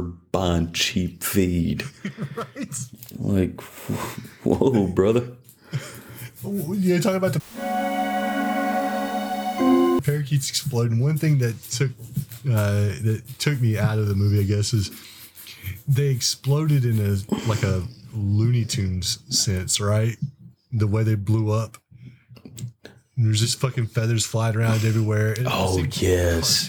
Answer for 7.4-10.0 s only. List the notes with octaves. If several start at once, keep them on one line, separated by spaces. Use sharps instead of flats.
G#3 A#3 C#4 F#5
C4 F4 C6